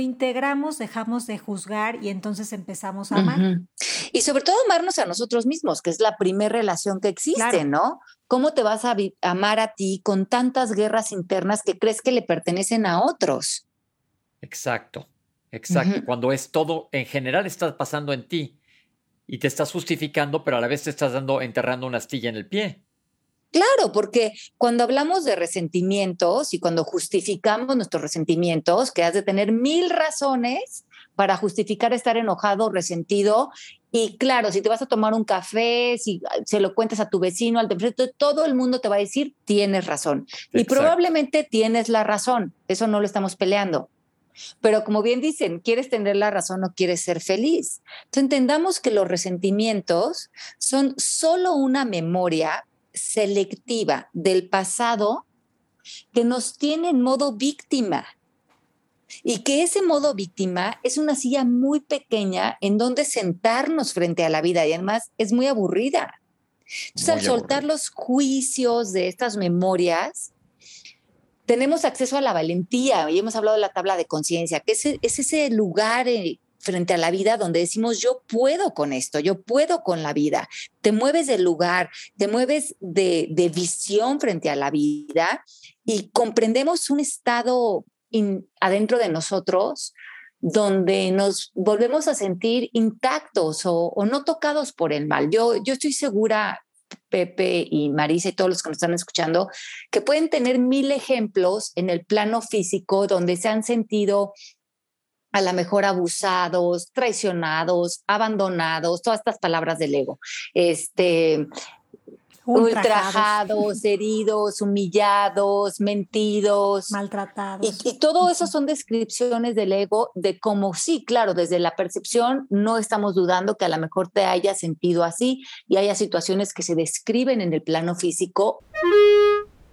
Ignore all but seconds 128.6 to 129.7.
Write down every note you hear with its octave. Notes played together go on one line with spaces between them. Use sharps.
D#5
F4
G#4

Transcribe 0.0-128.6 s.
integramos dejamos de juzgar y entonces empezamos a amar. Y sobre todo amarnos a nosotros mismos, que es la primera relación que existe, ¿no? ¿Cómo te vas a amar a ti con tantas guerras internas que crees que le pertenecen a otros? Exacto, exacto. Cuando es todo, en general está pasando en ti y te estás justificando, pero a la vez te estás dando, enterrando una astilla en el pie. Claro, porque cuando hablamos de resentimientos y cuando justificamos nuestros resentimientos, que has de tener mil razones para justificar estar enojado, resentido. Y claro, si te vas a tomar un café, si se lo cuentas a tu vecino, al de todo el mundo te va a decir, tienes razón. Y probablemente tienes la razón. Eso no lo estamos peleando. Pero como bien dicen, quieres tener la razón o quieres ser feliz. Entonces entendamos que los resentimientos son solo una memoria selectiva del pasado que nos tiene en modo víctima y que ese modo víctima es una silla muy pequeña en donde sentarnos frente a la vida y además es muy aburrida. Entonces, al soltar los juicios de estas memorias, tenemos acceso a la valentía. Y hemos hablado de la tabla de conciencia, que es, es, ese lugar eh, frente a la vida donde decimos, yo puedo con esto, yo puedo con la vida. Te mueves del lugar, te mueves de, de visión frente a la vida y comprendemos un estado adentro de nosotros donde nos volvemos a sentir intactos o, no tocados por el mal. Yo, yo estoy segura, Pepe y Marisa y todos los que nos están escuchando, que pueden tener mil ejemplos en el plano físico donde se han sentido a lo mejor abusados, traicionados, abandonados, todas estas palabras del ego. Este, ultrajados, heridos, humillados, mentidos, maltratados. Y, todo eso son descripciones del ego de cómo sí, claro, desde la percepción no estamos dudando que a lo mejor te haya sentido así y haya situaciones que se describen en el plano físico